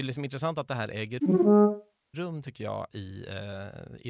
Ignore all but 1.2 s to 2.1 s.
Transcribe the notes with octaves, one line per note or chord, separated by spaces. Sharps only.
D4
F#3
F#4
F4
G#3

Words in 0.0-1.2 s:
liksom intressant att det här äger